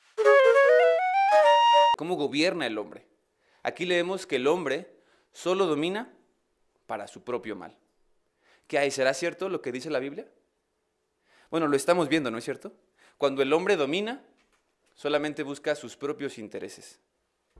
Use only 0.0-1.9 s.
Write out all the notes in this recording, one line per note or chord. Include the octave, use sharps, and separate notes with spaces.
A4
G#4 C#5
A#4 C5
C#5
B4 D#5
F5
E5
F#5
G5
D#5 G#5
D5 A#5
D5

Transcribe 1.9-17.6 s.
cómo gobierna el hombre. Aquí leemos que el hombre solo domina para su propio mal. ¿Qué hay? ¿Será cierto lo que dice la Biblia? Bueno, lo estamos viendo, ¿no es cierto? Cuando el hombre domina, solamente busca sus propios intereses.